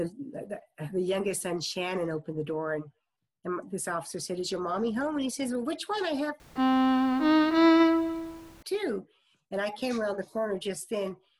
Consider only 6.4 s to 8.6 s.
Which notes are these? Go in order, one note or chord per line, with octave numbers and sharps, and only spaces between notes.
C4
D#4
E4